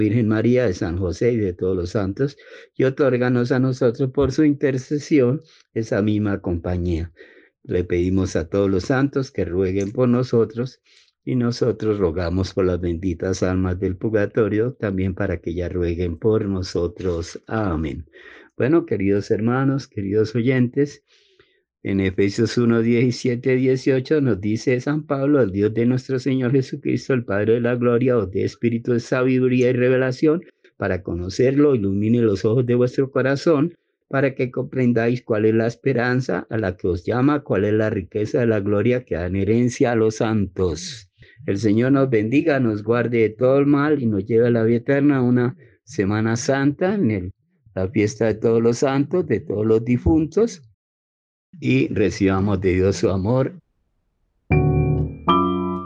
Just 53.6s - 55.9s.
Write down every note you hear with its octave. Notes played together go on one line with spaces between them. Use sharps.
D#1 D2 F#4 D7
F#2 F4 B5 D6 E6 G7